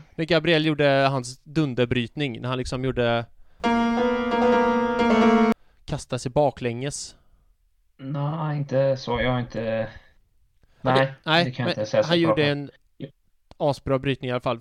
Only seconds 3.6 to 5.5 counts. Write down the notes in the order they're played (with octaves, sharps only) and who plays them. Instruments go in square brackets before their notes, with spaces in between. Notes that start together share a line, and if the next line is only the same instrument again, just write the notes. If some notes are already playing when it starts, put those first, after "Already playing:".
[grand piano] A#3
B3
A#3
B3
A#3
A#3
A3
A#3